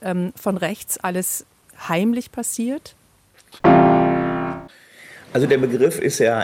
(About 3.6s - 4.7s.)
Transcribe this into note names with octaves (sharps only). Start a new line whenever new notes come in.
A1 C3 G3 F4